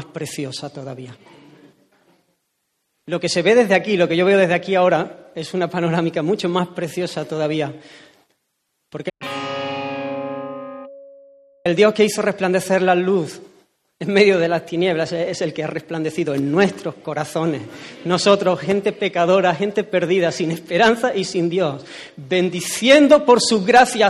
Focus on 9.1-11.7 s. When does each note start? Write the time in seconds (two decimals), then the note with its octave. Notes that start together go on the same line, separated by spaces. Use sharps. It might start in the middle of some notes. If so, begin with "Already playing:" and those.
9.23 C#3 C4 C#4 G#4